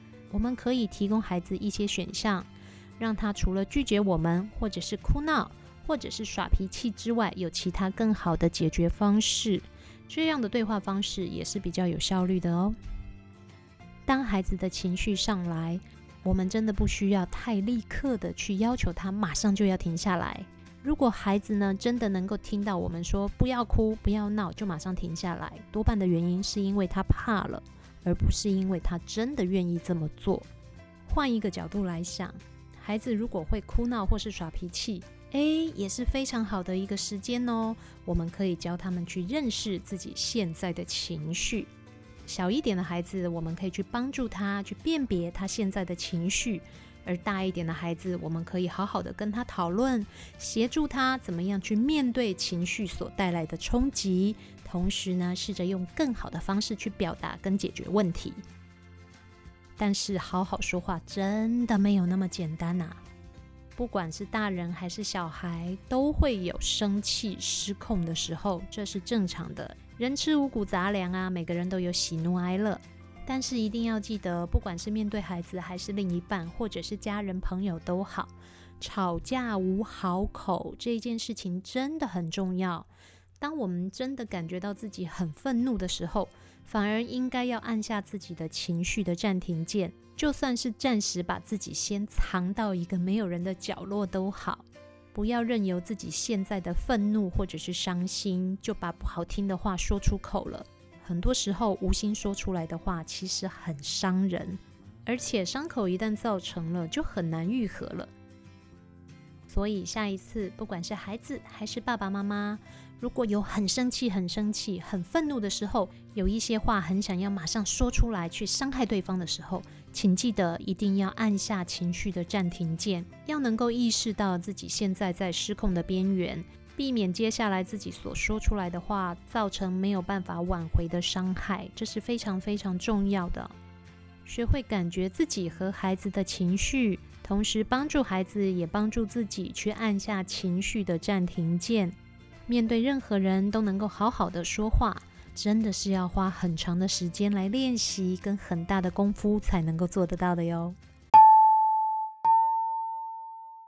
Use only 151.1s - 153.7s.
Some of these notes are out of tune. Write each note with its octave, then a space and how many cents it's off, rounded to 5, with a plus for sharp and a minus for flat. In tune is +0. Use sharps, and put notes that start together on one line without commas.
A5 -10
A5 +35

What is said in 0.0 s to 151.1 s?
我们可以提供孩子一些选项，让他除了拒绝我们，或者是哭闹，或者是耍脾气之外，有其他更好的解决方式。这样的对话方式也是比较有效率的哦。当孩子的情绪上来，我们真的不需要太立刻的去要求他马上就要停下来。如果孩子呢，真的能够听到我们说不要哭、不要闹，就马上停下来，多半的原因是因为他怕了，而不是因为他真的愿意这么做。换一个角度来想，孩子如果会哭闹或是耍脾气，诶，也是非常好的一个时间哦。我们可以教他们去认识自己现在的情绪。小一点的孩子，我们可以去帮助他去辨别他现在的情绪。而大一点的孩子，我们可以好好的跟他讨论，协助他怎么样去面对情绪所带来的冲击，同时呢，试着用更好的方式去表达跟解决问题。但是，好好说话真的没有那么简单呐！不管是大人还是小孩，都会有生气失控的时候，这是正常的。人吃五谷杂粮啊，每个人都有喜怒哀乐。但是一定要记得，不管是面对孩子，还是另一半，或者是家人朋友都好，吵架无好口这件事情真的很重要。当我们真的感觉到自己很愤怒的时候，反而应该要按下自己的情绪的暂停键，就算是暂时把自己先藏到一个没有人的角落都好，不要任由自己现在的愤怒或者是伤心，就把不好听的话说出口了。很多时候，无心说出来的话其实很伤人，而且伤口一旦造成了，就很难愈合了。所以，下一次不管是孩子还是爸爸妈妈，如果有很生气、很生气、很愤怒的时候，有一些话很想要马上说出来去伤害对方的时候，请记得一定要按下情绪的暂停键，要能够意识到自己现在在失控的边缘。避免接下来自己所说出来的话造成没有办法挽回的伤害，这是非常非常重要的。学会感觉自己和孩子的情绪，同时帮助孩子，也帮助自己去按下情绪的暂停键。面对任何人都能够好好的说话，真的是要花很长的时间来练习，跟很大的功夫才能够做得到的哟。